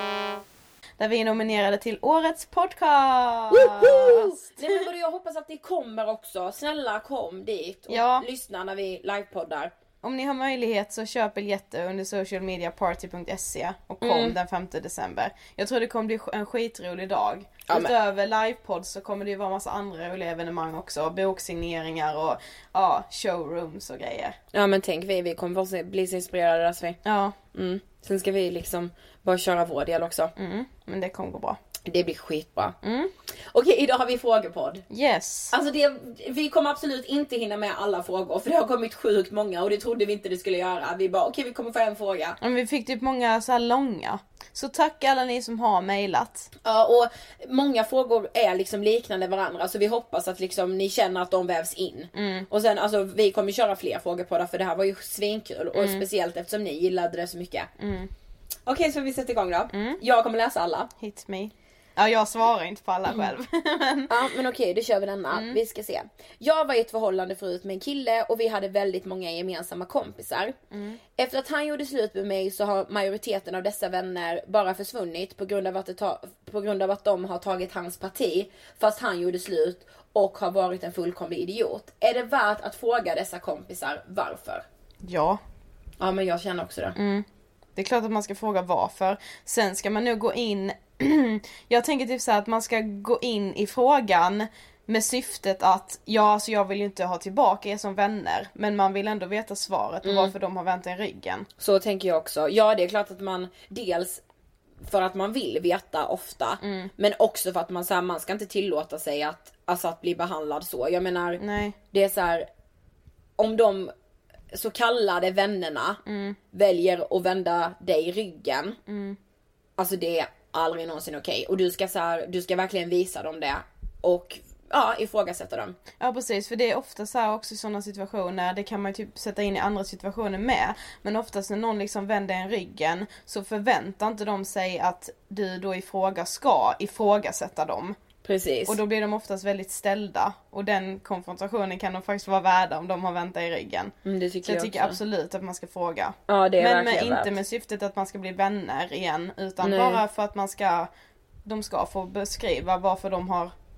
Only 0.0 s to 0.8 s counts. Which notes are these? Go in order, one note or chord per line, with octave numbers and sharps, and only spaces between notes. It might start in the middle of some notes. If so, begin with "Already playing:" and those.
Already playing: G3 G#3